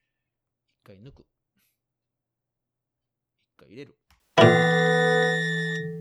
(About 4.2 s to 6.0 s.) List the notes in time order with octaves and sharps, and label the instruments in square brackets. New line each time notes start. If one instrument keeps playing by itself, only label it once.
[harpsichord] A#2 E4 [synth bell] E3 A4 [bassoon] B3 [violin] A6 A#6